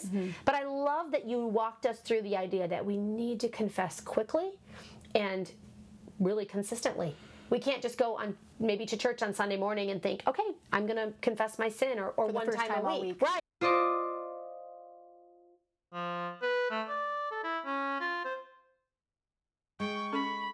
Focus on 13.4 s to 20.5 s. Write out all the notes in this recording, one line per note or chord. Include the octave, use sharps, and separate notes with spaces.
F4 C5 D5 D#5 D6
F3
B4
A3
D5
A4
E4
C#4
F4
C5
G#3 G5 C#6
C#4 A4 B5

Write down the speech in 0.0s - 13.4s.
Mm-hmm. But I love that you walked us through the idea that we need to confess quickly and really consistently. We can't just go on maybe to church on Sunday morning and think, okay, I'm going to confess my sin or, or one time, time a week. week, Right.